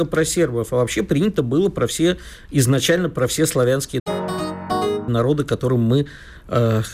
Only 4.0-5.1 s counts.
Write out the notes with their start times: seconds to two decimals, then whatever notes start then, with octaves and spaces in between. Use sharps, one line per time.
4.07 F#1 F#2 D#3 F#3 D#4 G#4
4.28 F#4
4.38 D#4
4.69 G#2 D#3 A#3 F#4
4.82 G#4